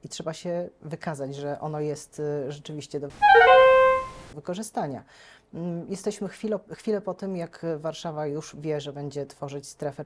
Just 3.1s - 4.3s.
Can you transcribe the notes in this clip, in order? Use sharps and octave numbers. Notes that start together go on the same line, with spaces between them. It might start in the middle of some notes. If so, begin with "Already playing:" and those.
G#5
G5
A#4
F#5
C5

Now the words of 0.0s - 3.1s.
i trzeba się wykazać, że ono jest y, rzeczywiście do